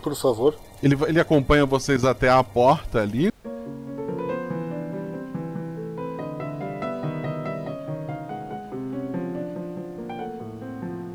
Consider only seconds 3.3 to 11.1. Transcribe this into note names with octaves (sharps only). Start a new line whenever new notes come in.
A#3 C#5
C#3
C#4
A4
F3 A#4
B4
B3 C5
E3
D4
G3
C4
E3
E3
A3
C4 B4
D3 D#5
D3 E5
G3 F5
B3 E5
D#3 D#5
D#3 D#5
G3 E5
C#4 D#5
D#3 C#5
D#3 F5
G#3 F#5
G#3 F#5
C3
C#4
F3
D4
F3
F3
A#3
G5
A3 F#5
A2
C4
F3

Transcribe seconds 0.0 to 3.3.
por favor. Ele, ele acompanha vocês até a porta ali,